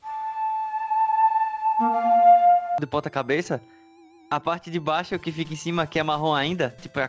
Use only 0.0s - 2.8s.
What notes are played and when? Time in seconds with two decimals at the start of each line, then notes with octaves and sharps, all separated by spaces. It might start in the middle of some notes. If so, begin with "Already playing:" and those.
0.03 A5
1.79 A#3
1.91 F5